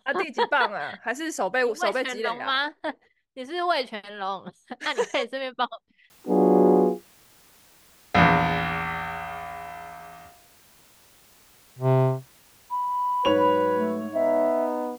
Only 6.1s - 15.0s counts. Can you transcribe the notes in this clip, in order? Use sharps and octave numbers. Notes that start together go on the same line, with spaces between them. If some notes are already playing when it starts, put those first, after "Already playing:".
F#3 B3 D4 F4 F#4 G#4
A#1 E2
C3
B5
G#2 F#3 B4 C#5 F7
A3
B3 D#4 E5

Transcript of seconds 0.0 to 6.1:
啊，第几棒啊？还是手背手背几垒吗？你是魏全龙？那你可以顺便帮我